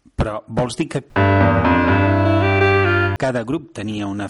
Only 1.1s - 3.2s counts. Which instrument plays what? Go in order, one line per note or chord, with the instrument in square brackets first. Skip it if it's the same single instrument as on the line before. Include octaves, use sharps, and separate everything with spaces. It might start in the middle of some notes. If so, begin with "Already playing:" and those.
[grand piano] G2 [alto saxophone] A3
[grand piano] E2 [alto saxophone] A#3
[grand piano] E2
[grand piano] F2 [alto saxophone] D4
[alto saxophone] C#4
[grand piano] G2 [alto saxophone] D4
[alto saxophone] E4
E4
G4
G4
F4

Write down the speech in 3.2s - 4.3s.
cada grup tenia una